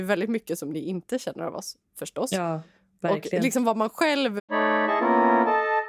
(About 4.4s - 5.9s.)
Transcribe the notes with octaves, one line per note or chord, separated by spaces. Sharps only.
A3 D#4 C#5 D5 B5
E4 G#4 D#5 A5 C#6
A#3 B3 C#4 E4 F4 A#4
A4 D#5 A5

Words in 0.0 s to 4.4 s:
väldigt mycket som ni inte känner av oss förstås. Ja, verkligen. Och liksom vad man själv,